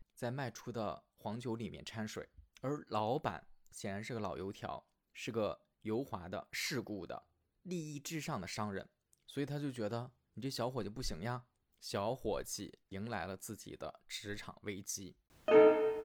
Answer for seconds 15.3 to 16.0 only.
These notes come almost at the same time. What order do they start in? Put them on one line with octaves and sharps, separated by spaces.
D#5 A4 D#4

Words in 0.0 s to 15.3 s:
在卖出的黄酒里面掺水。而老板显然是个老油条，是个油滑的、世故的、利益至上的商人，所以他就觉得。你这小伙计不行呀！小伙计迎来了自己的职场危机。